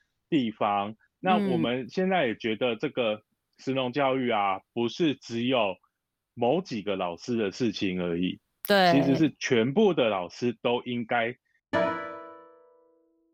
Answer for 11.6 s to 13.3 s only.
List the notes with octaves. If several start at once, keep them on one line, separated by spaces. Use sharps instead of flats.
E4 A#4 B4 D5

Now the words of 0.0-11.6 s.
地方。那我们现在也觉得这个实农教育啊，不是只有某几个老师的事情而已，对，其实是全部的老师都应该